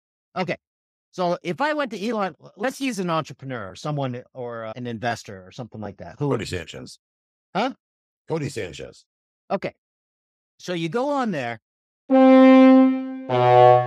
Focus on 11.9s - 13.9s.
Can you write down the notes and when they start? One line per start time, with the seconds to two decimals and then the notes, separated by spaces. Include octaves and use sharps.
12.10 C4
13.30 B2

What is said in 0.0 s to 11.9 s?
Okay. So if I went to Elon, let's use an entrepreneur, someone or uh, an investor or something like that. Who Codie Sanchez. Huh? Codie Sanchez. okay. So you go on there